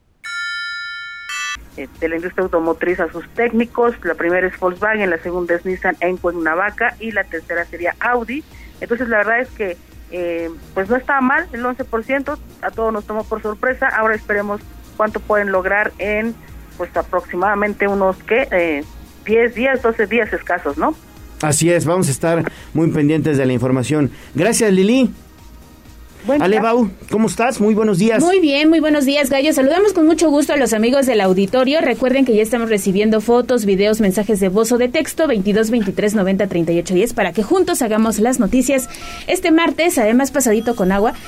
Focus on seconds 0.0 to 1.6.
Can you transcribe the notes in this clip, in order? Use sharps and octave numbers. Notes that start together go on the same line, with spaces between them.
F6 A6 C#7
D6 F#6 A6 B6 E7 G7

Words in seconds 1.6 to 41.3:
eh, de la industria automotriz a sus técnicos. La primera es Volkswagen, la segunda es Nissan en Cuernavaca y la tercera sería Audi. Entonces la verdad es que pues no está mal el 11%, a todos nos tomó por sorpresa. Ahora esperemos cuánto pueden lograr en pues aproximadamente unos que eh, 10 días, 12 días escasos, ¿no? Así es, vamos a estar muy pendientes de la información. Gracias, Lili. Ale Bau, ¿cómo estás? Muy buenos días. Muy bien, muy buenos días, Gallo. Saludamos con mucho gusto a los amigos del auditorio. Recuerden que ya estamos recibiendo fotos, videos, mensajes de voz o de texto 22 23 90 38 10 para que juntos hagamos las noticias este martes, además pasadito con agua.